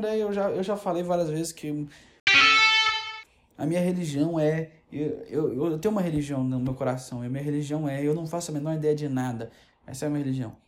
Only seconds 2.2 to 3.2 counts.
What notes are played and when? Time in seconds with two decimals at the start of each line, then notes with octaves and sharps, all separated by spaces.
2.28 G4
2.34 C#4
2.40 A4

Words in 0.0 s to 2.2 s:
ideia, eu já, eu já falei várias vezes que